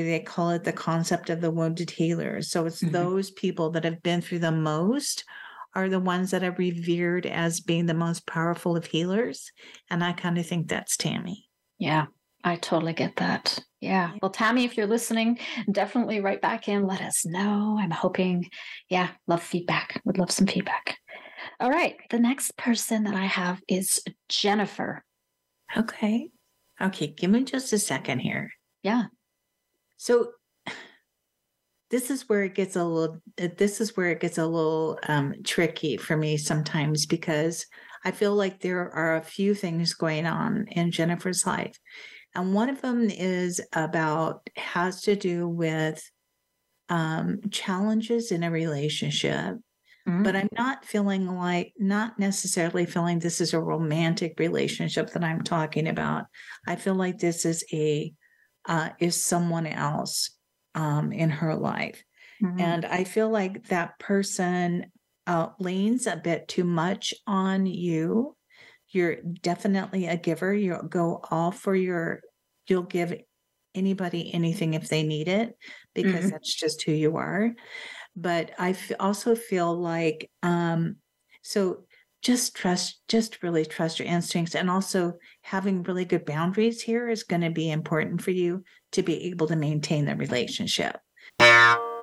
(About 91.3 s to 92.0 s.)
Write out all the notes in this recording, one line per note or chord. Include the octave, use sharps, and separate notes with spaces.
A#2